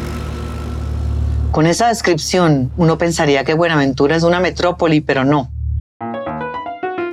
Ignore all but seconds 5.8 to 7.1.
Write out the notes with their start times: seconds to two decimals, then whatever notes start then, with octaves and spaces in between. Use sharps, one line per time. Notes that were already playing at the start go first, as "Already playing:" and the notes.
6.01 A#2
6.14 C#5
6.26 D#2
6.41 B4
6.54 B5
6.66 F5
6.83 F#4
6.98 F4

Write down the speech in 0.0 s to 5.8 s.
Con esa descripción, uno pensaría que Buenaventura es una metrópoli, pero no.